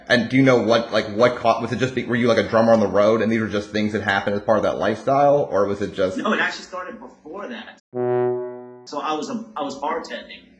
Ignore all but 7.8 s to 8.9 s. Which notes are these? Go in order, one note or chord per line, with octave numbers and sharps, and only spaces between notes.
B2